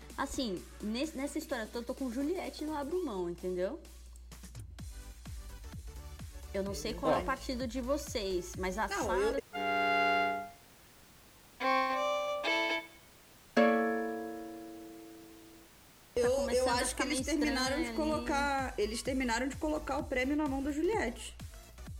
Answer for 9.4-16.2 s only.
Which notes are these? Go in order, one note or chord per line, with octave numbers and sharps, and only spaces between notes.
G2 G#4 F5
C4 C#6
D5
E4 A4
A#3 E4 A4 C#5 D5